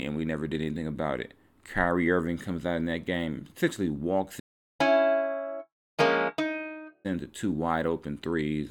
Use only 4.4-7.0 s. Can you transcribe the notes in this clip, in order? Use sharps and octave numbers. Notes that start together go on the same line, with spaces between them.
C#4 E4
F3 G#3 A#3 C#4
D#4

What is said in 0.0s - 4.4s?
and we never did anything about it. Kyrie Irving comes out in that game, essentially walks